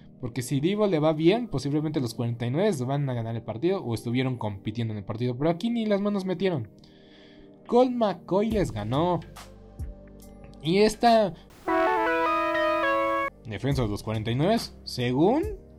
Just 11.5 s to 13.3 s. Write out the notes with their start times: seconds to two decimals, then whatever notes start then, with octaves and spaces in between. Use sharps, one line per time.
11.68 E4 F#4
11.87 A4
11.97 E4
12.06 B4
12.26 D#5
12.54 D#5
12.83 C#5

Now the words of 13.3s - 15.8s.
defensa de los 49, según,